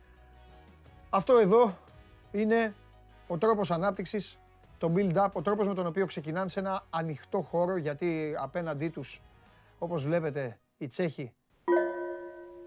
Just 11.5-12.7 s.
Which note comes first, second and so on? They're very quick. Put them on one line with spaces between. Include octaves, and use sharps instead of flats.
F4 C#5 D#5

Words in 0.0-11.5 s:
Αυτό εδώ είναι ο τρόπος ανάπτυξης το build-up, ο τρόπος με τον οποίο ξεκινάνε σε ένα ανοιχτό χώρο, γιατί απέναντί τους, όπως βλέπετε, οι Τσέχοι